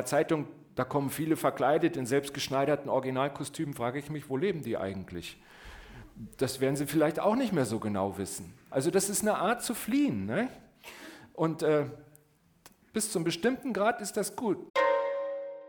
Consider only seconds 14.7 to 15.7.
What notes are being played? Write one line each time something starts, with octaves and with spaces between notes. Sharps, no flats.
D#3 A#4 C5 C#5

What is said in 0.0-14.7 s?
Zeitung, da kommen viele verkleidet in selbstgeschneiderten Originalkostümen. Frage ich mich, wo leben die eigentlich? Das werden sie vielleicht auch nicht mehr so genau wissen. Also das ist eine Art zu fliehen. Ne? Und äh, bis zum bestimmten Grad ist das gut.